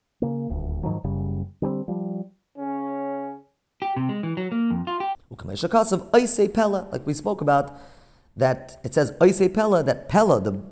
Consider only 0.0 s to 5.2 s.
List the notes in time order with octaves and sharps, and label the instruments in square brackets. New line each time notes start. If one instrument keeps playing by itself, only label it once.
[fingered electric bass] C#3 A#3
D#1 D2
G#2 D#3 F3 F#3
F#1 F#2 C#3 G3
D3 G3 A#3 C4
F3 G3
[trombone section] C#3 C#4
[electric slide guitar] G4
C3
G#3
E3
F#3
A#3
F2
F4
G4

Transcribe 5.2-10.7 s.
Like we spoke about, that it says Oise Pella, that Pella, the